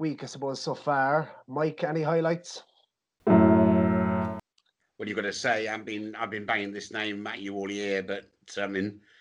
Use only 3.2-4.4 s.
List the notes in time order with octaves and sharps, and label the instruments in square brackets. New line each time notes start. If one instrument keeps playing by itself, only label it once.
[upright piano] F#2 A2